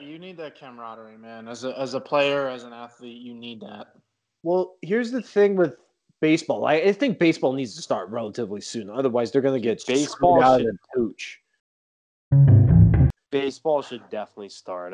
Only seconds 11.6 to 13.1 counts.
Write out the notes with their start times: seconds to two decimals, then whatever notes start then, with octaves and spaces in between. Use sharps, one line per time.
12.32 C#3
12.47 G#2 C3
12.67 G1 D2 E3
12.80 A1
12.95 D#2 C3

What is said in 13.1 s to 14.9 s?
baseball should definitely start.